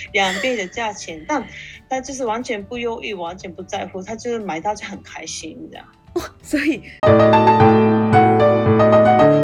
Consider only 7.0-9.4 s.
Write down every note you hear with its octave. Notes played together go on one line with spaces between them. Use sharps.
D#5
A2 D5
D#5
A5
A5
A2 G5
A2 F#5
D5
A2
D#5
D#5
F#5
D3 D#5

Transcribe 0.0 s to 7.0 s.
两倍的价钱，但他就是完全不忧郁，完全不在乎，他就是买到就很开心这样。所以，